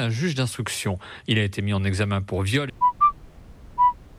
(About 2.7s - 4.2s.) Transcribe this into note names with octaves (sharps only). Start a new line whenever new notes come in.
B5
D6
B5